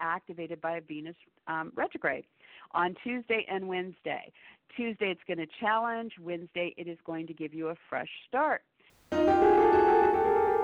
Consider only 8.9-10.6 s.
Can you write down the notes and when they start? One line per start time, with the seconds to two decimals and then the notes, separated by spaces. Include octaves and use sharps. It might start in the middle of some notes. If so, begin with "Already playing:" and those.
9.12 D#4 F4
9.27 F4 G4
9.42 F#4 G#4
9.57 G4 A4
9.72 F#4 G#4
9.87 G4 A4
10.02 F#4 G#4
10.13 G4 A4
10.24 G#4 A#4
10.36 G4 A4
10.47 G4 A4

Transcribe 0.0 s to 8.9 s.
activated by Venus um, retrograde on Tuesday and Wednesday. Tuesday, it's going to challenge. Wednesday, it is going to give you a fresh start.